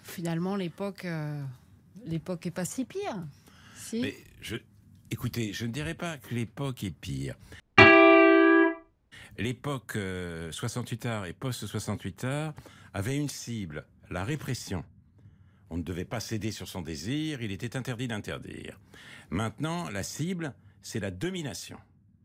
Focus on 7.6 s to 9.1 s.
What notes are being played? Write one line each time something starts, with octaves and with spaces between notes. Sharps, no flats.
E4 G4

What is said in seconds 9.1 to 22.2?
L'époque euh, 68 heures et post-68 heures avait une cible, la répression. On ne devait pas céder sur son désir, il était interdit d'interdire. Maintenant, la cible, c'est la domination.